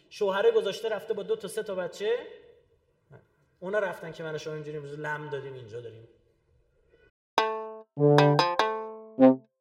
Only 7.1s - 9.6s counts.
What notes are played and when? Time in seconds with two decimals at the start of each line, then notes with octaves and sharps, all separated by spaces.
7.38 A3
7.98 D3
8.18 G3
8.39 F3
8.59 A3
9.19 C3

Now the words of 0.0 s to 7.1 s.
شوهره گذاشته رفته با دو تا سه تا بچه. اونا رفتن که من شما اینجوری لم دادیم اینجا داریم.